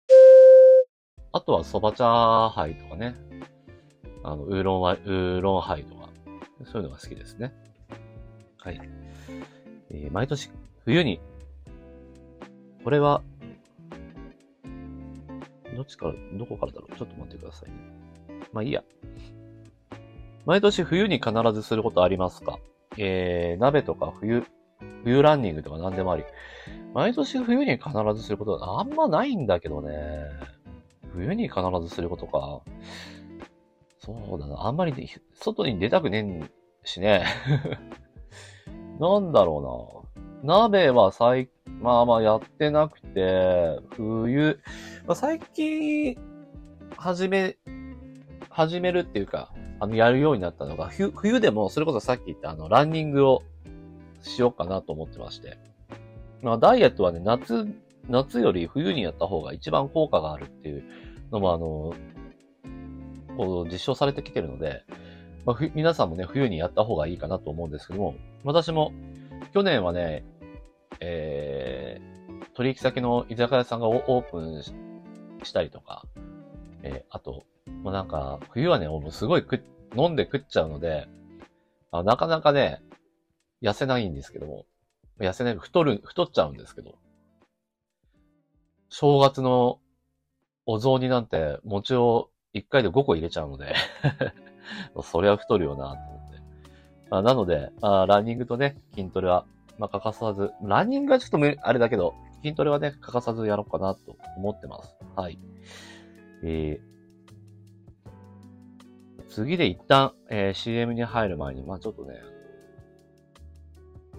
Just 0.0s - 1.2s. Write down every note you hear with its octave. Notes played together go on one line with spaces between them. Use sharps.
C5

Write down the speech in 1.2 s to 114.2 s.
あとは蕎麦茶杯とかね、あの、ウーロンワイ、ウーロンハイとか、そういうのが好きですね。はい。えー毎年冬に、これは、どっちから、どこからだろう？ちょっと待ってくださいね。まあいいや。毎年冬に必ずすることありますか？えー、鍋とか冬、冬ランニングとか何でもあり。毎年冬に必ずすることはあんまないんだけどね。冬に必ずすることか。そうだな。あんまりね、外に出たくねえしね。なんだろうな。鍋は最、まあまあやってなくて、冬、まあ、最近、始め、始めるっていうか、あの、やるようになったのが、冬冬でも、それこそさっき言ったあの、ランニングをしようかなと思ってまして。まあ、ダイエットはね、夏、夏より冬にやった方が一番効果があるっていうのも、あの、こう、実証されてきてるので、まあ、皆さんもね、冬にやった方がいいかなと思うんですけども、私も、去年はね、えー、取引先の居酒屋さんがオープンしたりとか、えー、あと、もうなんか、冬はね、もうすごい食っ飲んで食っちゃうので、あなかなかね、痩せないんですけども、痩せない、太る、太っちゃうんですけど、正月の お雑煮なんて餅を1回で5個入れちゃうので、そりゃ太るよなと思って。あなのであ、ランニングとね、筋トレは、まあ、欠かさず、ランニングはちょっとあれだけど、筋トレはね、欠かさずやろうかなと思ってます。はい。えー、次で一旦、えー CM に入る前に、まあちょっとね、